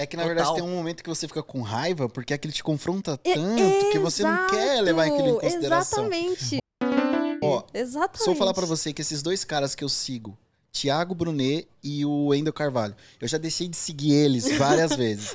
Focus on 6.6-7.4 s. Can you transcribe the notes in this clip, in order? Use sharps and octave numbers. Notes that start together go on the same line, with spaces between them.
B3 C#4
C#4
C4 D4
D4 E4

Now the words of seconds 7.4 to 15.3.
Ó, exatamente. Se eu falar para você que esses dois caras que eu sigo, Tiago Brunet e o Wendel Carvalho. Eu já deixei de seguir eles várias vezes.